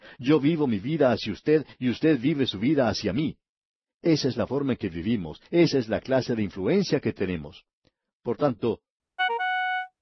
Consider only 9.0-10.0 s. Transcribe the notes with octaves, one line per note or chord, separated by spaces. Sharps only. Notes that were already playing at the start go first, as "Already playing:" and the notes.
F#5
A#4
F#5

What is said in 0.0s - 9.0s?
Yo vivo mi vida hacia usted y usted vive su vida hacia mí. Esa es la forma en que vivimos, esa es la clase de influencia que tenemos. Por tanto,